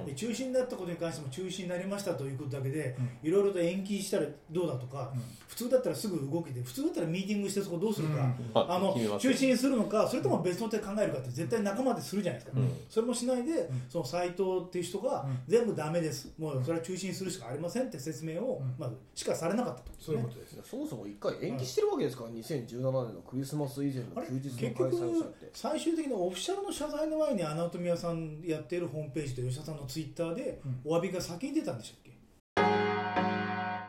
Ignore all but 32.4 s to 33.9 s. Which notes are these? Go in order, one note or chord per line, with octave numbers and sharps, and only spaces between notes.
G#2 F#3 G#4
G#2 F#3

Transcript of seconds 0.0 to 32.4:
で中止になったことに関しても中止になりましたということだけで、ういろいろと延期したらどうだとか、うん。普通だったらすぐ動けて普通だったらミーティングしてそこどうするか、うん。あの中止にするのかそれとも別の手考えるかって絶対仲間でするじゃないですか、うん。それもしないで、ん。その斎藤っていう人がうん。全部ダメです。もうそれは中止にするしかありませんって説明を、うん。まずしかされなかったとね。そういうことです。そもそも一回延期してるわけですから、2017年のクリスマス以前の休日結の開催をしたっ局て。最終的にオフィシャルの謝罪の前にアナトミアさんやっているホームページと吉田さんのツイッターでお詫びが先に出たんでしたっけ、